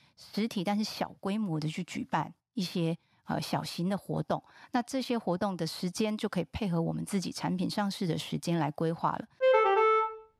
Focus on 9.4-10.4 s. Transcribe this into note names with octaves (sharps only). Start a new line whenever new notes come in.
C5
A4
G4
A4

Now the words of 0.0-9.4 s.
实体，但是小规模的去举办一些呃小型的活动。那这些活动的时间就可以配合我们自己产品上市的时间来规划了。